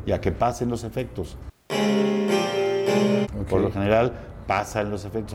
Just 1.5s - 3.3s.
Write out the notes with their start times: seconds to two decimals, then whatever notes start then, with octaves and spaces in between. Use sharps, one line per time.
1.70 D#2 C#3 G#3 C4
2.28 A#2 F3 C4 G4
2.87 C2 A#2 G#3 C4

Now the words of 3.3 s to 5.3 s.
Ok. Por lo general pasan los efectos.